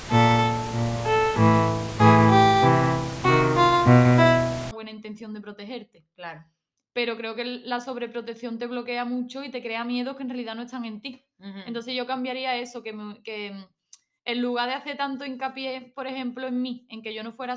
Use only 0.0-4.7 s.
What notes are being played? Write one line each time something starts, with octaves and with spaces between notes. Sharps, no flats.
A#2 A4
A#2
A4
A2 E3
A2 E3 G#4
G4
C3 E3
C3 D#3 F#4
F4
B2
E4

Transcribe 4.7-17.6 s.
buena intención de protegerte. Claro. Pero creo que la sobreprotección te bloquea mucho y te crea miedos que en realidad no están en ti. Entonces yo cambiaría eso, que, me- que mm, en lugar de hacer tanto hincapié, por ejemplo, en mí, en que yo no fuera